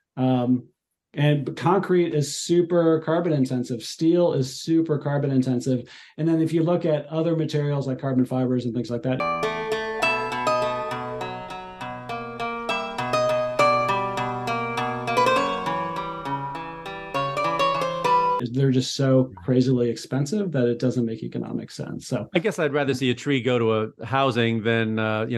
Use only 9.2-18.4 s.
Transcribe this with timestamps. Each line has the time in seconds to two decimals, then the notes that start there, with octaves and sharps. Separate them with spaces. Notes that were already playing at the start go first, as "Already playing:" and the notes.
Already playing: E2 D5
9.43 A3
9.72 A3
10.02 B2 E5
10.32 B2
10.47 D#5
10.62 A3
10.91 B2
11.21 F#3
11.50 F#3
11.81 B2
12.09 A#3
12.40 A#3
12.69 G3 E5
12.98 B2
13.13 D#5
13.29 B2
13.59 B2 D5
13.88 G3
14.17 B2
14.47 A#3
14.77 B2
15.07 A#3
15.17 B4
15.26 C5
15.36 F#2 C#5
15.66 E3
15.96 G3
16.25 C#3
16.55 E3
16.86 G3
17.14 C#3 C#5
17.37 D5
17.44 E3
17.59 C#5
17.74 E3
17.81 C5
18.04 G3 B4